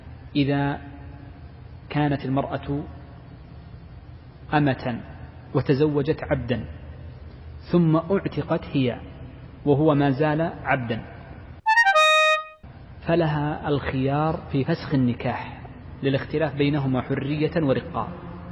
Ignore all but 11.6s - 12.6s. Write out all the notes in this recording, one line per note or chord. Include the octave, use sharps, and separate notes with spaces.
A5
A#5
G5
D#5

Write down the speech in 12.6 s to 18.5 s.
فلها الخيار في فسخ النكاح للاختلاف بينهما حرية ورقاء